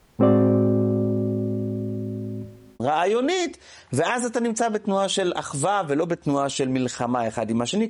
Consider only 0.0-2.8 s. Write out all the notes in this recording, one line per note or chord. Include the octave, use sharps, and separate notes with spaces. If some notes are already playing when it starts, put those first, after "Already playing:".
A2 G#3 C4 F#4 D5